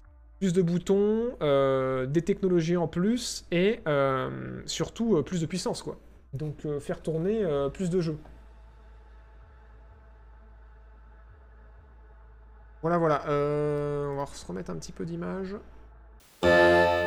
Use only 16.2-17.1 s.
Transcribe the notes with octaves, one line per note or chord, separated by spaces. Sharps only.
F2 F3 A4